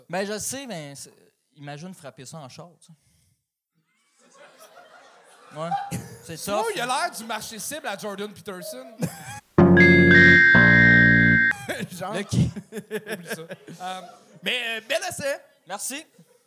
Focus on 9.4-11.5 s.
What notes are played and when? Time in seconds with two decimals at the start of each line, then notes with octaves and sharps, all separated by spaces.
9.58 F#1 F#2 F3
9.77 G#6 C7
10.11 G6 A#6
10.55 A#1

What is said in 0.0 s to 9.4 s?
Ben, je sais, mais imagine frapper ça en short. tu sais. Ouais. C'est ça. Sinon, il a l'air du marché cible à Jordan Peterson.